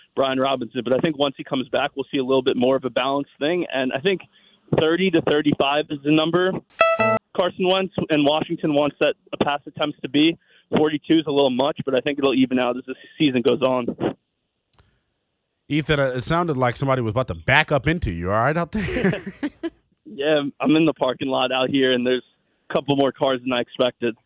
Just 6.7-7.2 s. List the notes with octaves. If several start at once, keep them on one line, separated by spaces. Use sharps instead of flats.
E5
A#2 A3 E5